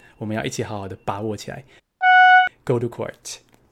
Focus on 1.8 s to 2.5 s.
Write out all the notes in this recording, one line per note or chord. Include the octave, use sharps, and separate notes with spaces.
F#5